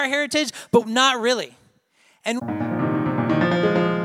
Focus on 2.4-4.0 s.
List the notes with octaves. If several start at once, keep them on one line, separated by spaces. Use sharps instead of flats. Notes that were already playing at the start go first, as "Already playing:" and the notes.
A#2
G#2
A#2
F3
C3
D#3
D#3
C3
A#2
D#3
F3
F3
G#3
F3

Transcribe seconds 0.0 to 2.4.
heritage, but not really. And